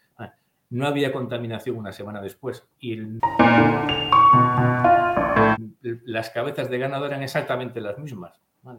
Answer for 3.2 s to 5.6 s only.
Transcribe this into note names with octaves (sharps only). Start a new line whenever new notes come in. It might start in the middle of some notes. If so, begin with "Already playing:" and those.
A#5
A#2
D3
F7
C#6
B2
B2
F4
A#1
A2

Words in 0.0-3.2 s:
Ah, no había contaminación una semana después y